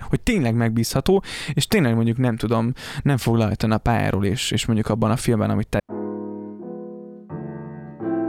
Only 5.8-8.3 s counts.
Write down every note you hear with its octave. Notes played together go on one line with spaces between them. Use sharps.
G#2 G#3 B3 F4 G#4
F3 G#3 B3
E2 D3 F3 A3
A2 F3 A3 C4 E4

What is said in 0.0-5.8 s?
hogy tényleg megbízható, és tényleg mondjuk nem tudom, nem fog lehajtani a pályáról, és, és mondjuk abban a filmben, amit te